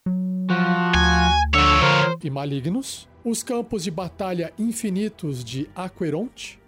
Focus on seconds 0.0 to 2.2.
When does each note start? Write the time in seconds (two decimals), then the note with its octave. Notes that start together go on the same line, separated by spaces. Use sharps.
0.06 F#3
0.50 F3 F#4
0.94 D2 G#5
1.54 D3 F3 C#5 E6
1.82 D3 A#4 C5